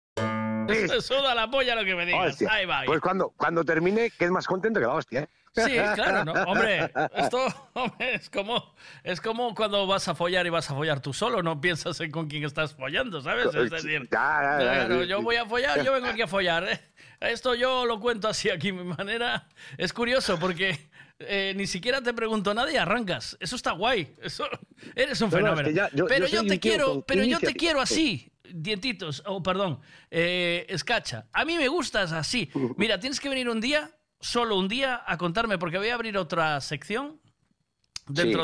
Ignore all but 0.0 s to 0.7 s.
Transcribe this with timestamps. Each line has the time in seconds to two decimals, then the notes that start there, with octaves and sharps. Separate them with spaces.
0.17 A2